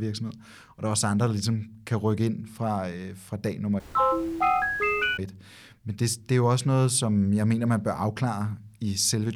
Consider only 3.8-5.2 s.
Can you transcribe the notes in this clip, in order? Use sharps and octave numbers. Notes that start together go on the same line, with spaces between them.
C5 G#5 C6 E6
E4
F#5 G5 D#6 E6 C7 D#7
G#6
G#4 D#6 C7 E7
F#6 D7 D#7 F#7